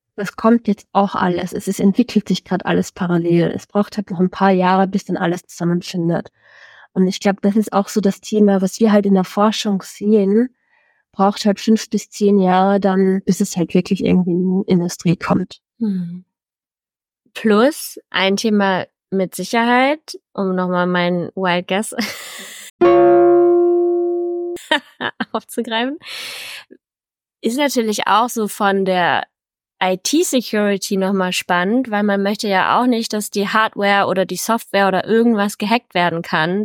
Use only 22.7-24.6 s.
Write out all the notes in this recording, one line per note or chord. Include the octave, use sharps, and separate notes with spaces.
F4 C#5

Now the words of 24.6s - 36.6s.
aufzugreifen, ist natürlich auch so von der IT-Security nochmal spannend, weil man möchte ja auch nicht, dass die Hardware oder die Software oder irgendwas gehackt werden kann.